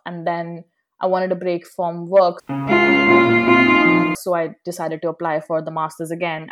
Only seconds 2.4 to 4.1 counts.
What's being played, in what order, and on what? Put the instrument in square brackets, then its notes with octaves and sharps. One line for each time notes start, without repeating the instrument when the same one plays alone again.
[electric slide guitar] C#3
[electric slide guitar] G#3 [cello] F4
[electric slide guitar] C#4
[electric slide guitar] A#2 [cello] F4
[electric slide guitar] A#2
[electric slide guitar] C4 [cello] F4
[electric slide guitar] D#4
F3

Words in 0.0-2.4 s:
And then I wanted a break from work.